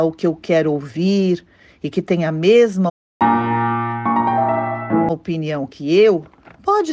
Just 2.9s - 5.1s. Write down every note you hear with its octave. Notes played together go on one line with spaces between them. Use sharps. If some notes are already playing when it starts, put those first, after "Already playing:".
A#2 A#5
A#2 C#6
A#5
G5
E5
E5
A2 E3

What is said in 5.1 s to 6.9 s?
opinião que eu, pode